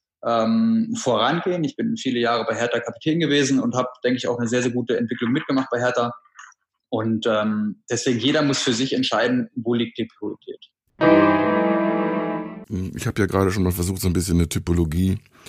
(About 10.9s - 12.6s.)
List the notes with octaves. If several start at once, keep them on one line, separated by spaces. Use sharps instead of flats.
G2 E3 D#4 G4 C5
F3 G3 A3